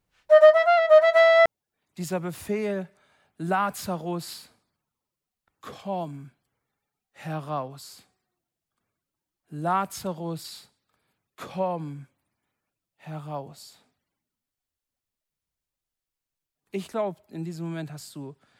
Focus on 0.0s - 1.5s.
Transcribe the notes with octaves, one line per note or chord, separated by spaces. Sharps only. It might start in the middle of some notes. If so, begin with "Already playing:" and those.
D#5
D#5
E5
F5
E5
D#5
E5
E5